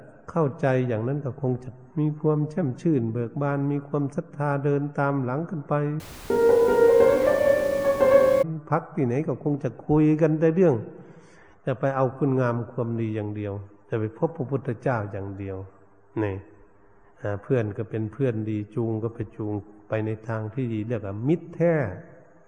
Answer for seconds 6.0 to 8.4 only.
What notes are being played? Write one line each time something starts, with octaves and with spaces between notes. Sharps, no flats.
A#4
B4
A#4
C5
C5
C#5
D5
C#5
C#5
C5
C#5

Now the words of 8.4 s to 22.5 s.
พักที่ไหนก็คงจะคุยกันได้เรื่องจะไปเอาคุณงามความดีอย่างเดียวจะไปพบพระพุทธเจ้าอย่างเดียวนี่เพื่อนก็เป็นเพื่อนดีจูงก็ไปจูงไปในทางที่ดีเรียกว่ามิตรแท้